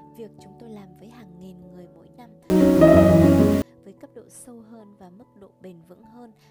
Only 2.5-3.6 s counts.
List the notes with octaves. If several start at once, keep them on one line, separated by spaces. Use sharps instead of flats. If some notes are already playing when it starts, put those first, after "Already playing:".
Already playing: F#3 D#4
C#4
E3
D#5
E5
F#2 D#5
E3
C#4
G#3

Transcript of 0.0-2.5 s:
Việc chúng tôi làm với hàng nghìn người mỗi năm,